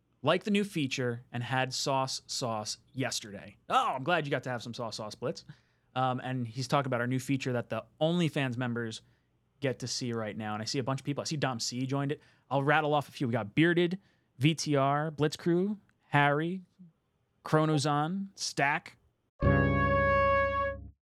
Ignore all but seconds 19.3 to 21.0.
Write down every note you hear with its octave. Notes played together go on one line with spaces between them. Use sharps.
C#2 G2 C#3 C#5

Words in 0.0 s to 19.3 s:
like the new feature, and had sauce sauce yesterday. Oh, I'm glad you got to have some sauce sauce blitz. Um, and he's talking about our new feature that the OnlyFans members get to see right now. And I see a bunch of people. I see Dom C joined it. I'll rattle off a few. We got Bearded, VTR, Blitz Crew, Harry, Chronozon, Stack,